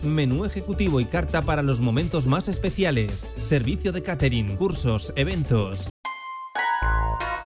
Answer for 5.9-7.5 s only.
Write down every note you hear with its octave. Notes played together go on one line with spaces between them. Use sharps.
C6
F#5 G#5 A#5 B5
A1 C6
D#4 F4 F#4 B4